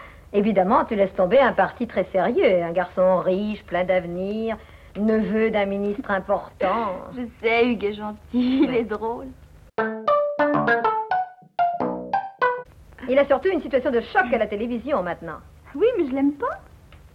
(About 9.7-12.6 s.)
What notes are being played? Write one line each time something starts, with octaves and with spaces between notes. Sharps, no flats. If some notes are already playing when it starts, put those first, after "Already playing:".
A3
D5
D4
D2
A#3
A4
F#5
F5
B1
G5
B4